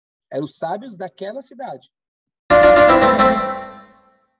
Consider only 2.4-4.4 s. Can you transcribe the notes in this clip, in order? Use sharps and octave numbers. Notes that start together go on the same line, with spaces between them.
D4 F4
D4 F4
D4 F4
C4 E4
A3 C4
A3 C4